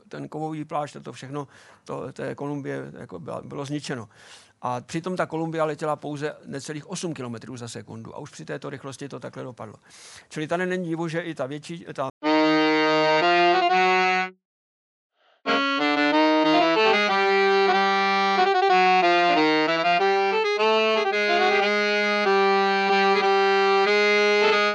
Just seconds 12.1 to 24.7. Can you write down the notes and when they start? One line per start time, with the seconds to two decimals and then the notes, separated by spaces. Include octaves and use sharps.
12.25 D#3 D#4
13.22 F3 F4
13.54 F#4
13.61 F4
13.69 F#3 F#4
15.47 G#3 A#3 C#4
15.80 D3 D4
15.96 D3 D4
16.12 D#3 D#4
16.44 D#3 D#4
16.53 F4
16.60 E3 E4
16.76 A3 A4
16.85 G4
16.92 G#3 G#4
17.09 G3 G4
17.68 F#4
17.73 G3 G4
18.38 F#4
18.46 G4
18.54 F#4
18.62 G4
18.70 F#3 F#4
19.02 F3 F4
19.29 D4
19.35 D#3 D#4
19.67 E3 E4
19.78 E4
19.84 F3 F4
19.99 G3 G4
20.32 A4
20.44 G#4
20.59 A3 A4
20.96 G#4
21.04 G4
21.13 G#3 G#4
21.29 F4
21.39 F#4
21.51 G4
21.61 G#3 G#4
22.26 G3 G4
22.90 G3 G4
23.15 G#4
23.22 G3 G4
23.86 G#3 G#4
24.42 A4
24.52 G#3 G#4